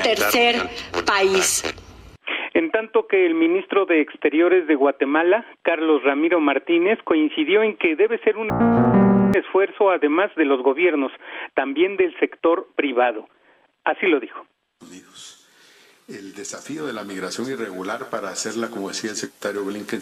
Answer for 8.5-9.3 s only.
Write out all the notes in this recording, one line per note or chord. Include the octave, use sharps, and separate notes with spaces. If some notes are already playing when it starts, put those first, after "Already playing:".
Already playing: A#1
A#3
B2
G3